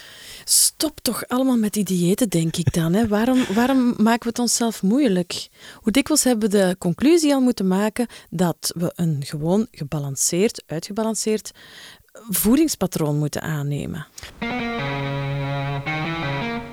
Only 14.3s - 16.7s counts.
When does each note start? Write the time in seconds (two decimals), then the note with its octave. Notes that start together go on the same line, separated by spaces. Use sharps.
14.43 A#3
14.51 B3
14.60 A#3
14.79 C#3
15.87 D#3
16.05 E3
16.23 C#3
16.41 A#3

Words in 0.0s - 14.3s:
Stop toch allemaal met die diëten, denk ik dan. Hè? Waarom, waarom maken we het onszelf moeilijk? Hoe dikwijls hebben we de conclusie al moeten maken dat we een gewoon gebalanceerd, uitgebalanceerd voedingspatroon moeten aannemen?